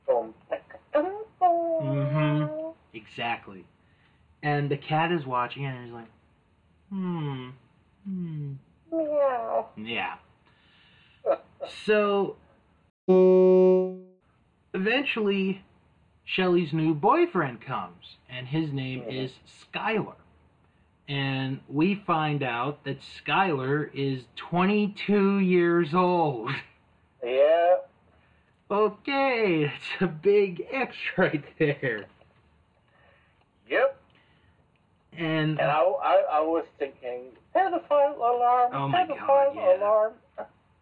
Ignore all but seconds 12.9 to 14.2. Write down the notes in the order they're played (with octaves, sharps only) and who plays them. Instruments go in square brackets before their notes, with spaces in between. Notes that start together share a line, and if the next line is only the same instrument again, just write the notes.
[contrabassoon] F#3